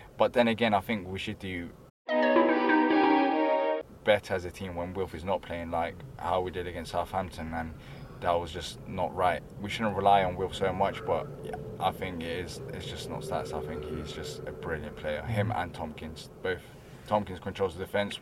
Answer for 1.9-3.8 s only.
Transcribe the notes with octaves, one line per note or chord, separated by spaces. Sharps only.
B3 D#4 G#4 D#5
C#5
E4
B3 D#4 G4 B4
D#4
C#4 D#4 G4 A#4 C#5 G#5
D#4
D#4 A#4 C#5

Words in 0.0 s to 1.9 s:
But then again, I think we should do